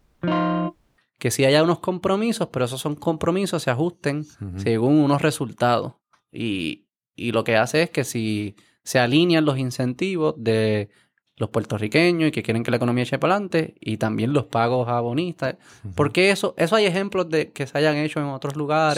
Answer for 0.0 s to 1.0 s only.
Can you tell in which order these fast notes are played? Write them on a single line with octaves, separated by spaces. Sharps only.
F3 D#4 F4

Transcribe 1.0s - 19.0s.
que si haya unos compromisos, pero esos son compromisos, se ajusten según unos resultados. Y, y lo que hace es que si se alinean los incentivos de los puertorriqueños y que quieren que la economía eche para adelante y también los pagos a bonistas. Porque eso, eso hay ejemplos de que se hayan hecho en otros lugares.